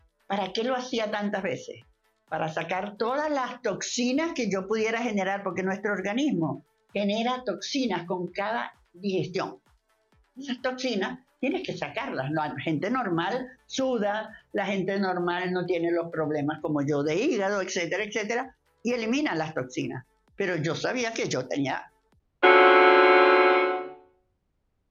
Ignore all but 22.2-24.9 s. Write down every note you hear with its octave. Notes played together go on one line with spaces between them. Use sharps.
D3 C4 C#4 F4 F#4